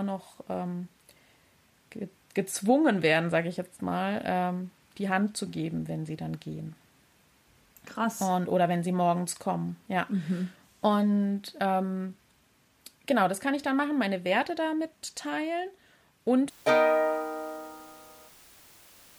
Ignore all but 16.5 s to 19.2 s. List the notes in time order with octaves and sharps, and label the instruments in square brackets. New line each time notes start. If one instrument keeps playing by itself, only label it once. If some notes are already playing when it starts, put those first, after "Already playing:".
[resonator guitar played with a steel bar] B3 D#4 A#4 D#5 G5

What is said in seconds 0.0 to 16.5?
noch ähm, ge gezwungen werden, sage ich jetzt mal, ähm, die Hand zu geben, wenn sie dann gehen. Krass. Und, oder wenn sie morgens kommen, ja. Mhm. Und ähm, genau, das kann ich dann machen, meine Werte damit teilen und